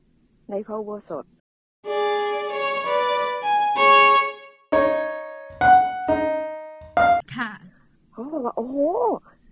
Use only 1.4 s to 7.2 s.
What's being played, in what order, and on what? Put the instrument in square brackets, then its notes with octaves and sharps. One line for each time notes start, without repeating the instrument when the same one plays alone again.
[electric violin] G#4 D5
C#5
B4 D5
G#5
G#4 C#5
[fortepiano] D#4 C#5
F#5
D#4
F5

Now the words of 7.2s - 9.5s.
ค่ะเขาก็บอกว่า โอ้โห